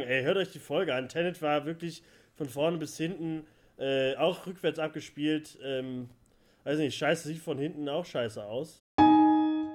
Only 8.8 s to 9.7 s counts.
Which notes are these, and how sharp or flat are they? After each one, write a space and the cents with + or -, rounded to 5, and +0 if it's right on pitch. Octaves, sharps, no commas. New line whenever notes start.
D#4 +0 G#5 +10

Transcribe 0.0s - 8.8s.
Ey, hört euch die Folge an. Tenet war wirklich von vorne bis hinten äh, auch rückwärts abgespielt. Ähm, weiß nicht, scheiße sieht von hinten auch scheiße aus.